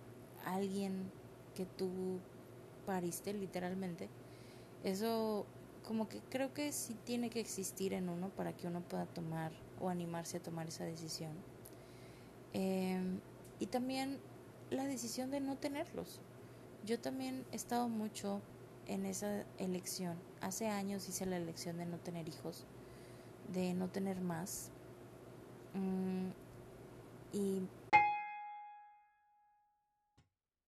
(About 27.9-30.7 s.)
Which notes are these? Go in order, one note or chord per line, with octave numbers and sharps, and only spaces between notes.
G#5 C7 D#7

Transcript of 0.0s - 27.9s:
alguien que tú pariste literalmente, eso como que creo que sí tiene que existir en uno para que uno pueda tomar o animarse a tomar esa decisión. Em, y también la decisión de no tenerlos. Yo también he estado mucho en esa elección. Hace años hice la elección de no tener hijos, de no tener más. Mm, y